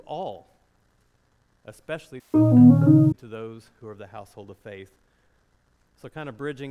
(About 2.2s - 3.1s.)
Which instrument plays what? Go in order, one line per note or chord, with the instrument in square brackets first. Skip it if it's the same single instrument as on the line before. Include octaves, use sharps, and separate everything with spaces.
[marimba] A#2 [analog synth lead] D#4
[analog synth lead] B3
[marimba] D#3
[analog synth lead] C#4
[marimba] C#3 [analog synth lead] D#4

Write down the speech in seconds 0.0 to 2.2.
all, especially